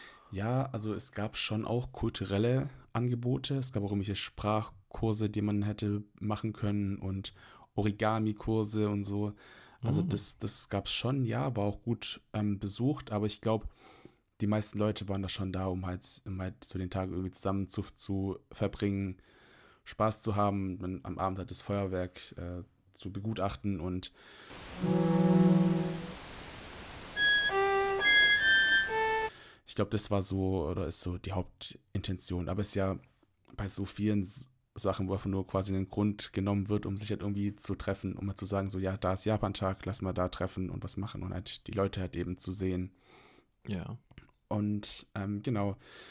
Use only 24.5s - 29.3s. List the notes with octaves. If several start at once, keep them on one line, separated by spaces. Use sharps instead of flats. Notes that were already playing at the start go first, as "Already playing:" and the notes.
E3 F#3
G#6
G4
G#6 C7
G6 A6
A4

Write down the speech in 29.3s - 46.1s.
ich glaube, das war so oder ist so die Hauptintention. Aber es ist ja bei so vielen Sachen, wo einfach nur quasi ein Grund genommen wird, um sich halt irgendwie zu treffen, um mal zu sagen, so, ja, da ist Japan-Tag, lass mal da treffen und was machen und halt die Leute halt eben zu sehen. Ja. Und ähm, genau,